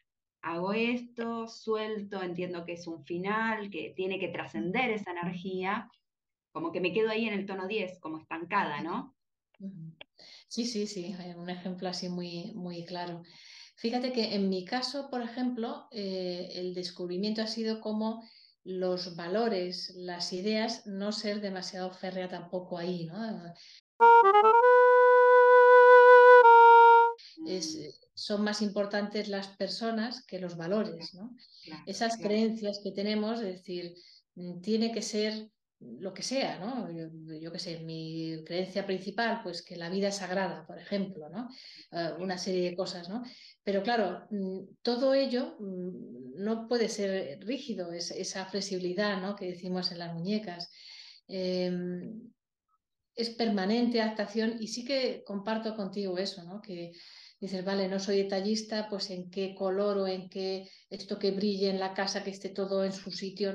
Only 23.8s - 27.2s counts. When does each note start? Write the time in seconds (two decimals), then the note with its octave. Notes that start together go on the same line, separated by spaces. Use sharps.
24.01 A#4
24.24 G4
24.33 G#4
24.43 A4
24.53 A#4
24.62 B4
26.44 A#4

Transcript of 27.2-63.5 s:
Es, mm. son más importantes las personas que los valores, ¿no? Esas creencias que tenemos, es decir, mm, tiene que ser lo que sea, ¿no? Yo, qué sé, mi creencia principal, pues que la vida es sagrada, por ejemplo, ¿no? Eh, una serie de cosas, ¿no? Pero claro, mm, todo ello no puede ser rígido, es, esa flexibilidad, ¿no? Que decimos en las muñecas. Em, es permanente adaptación y sí que comparto contigo eso, ¿no? Que dices, vale, no soy detallista, pues en qué color o en qué esto que brille en la casa, que esté todo en su sitio.